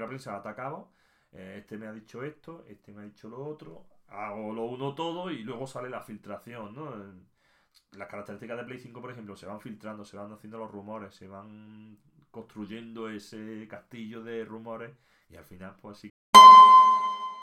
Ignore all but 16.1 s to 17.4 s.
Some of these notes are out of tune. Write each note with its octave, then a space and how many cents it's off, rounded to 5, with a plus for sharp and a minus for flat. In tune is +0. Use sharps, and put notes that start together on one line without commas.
C6 -25